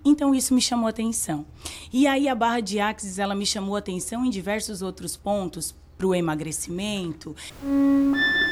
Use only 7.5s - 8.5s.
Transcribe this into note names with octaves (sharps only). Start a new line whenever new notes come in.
C#4
A6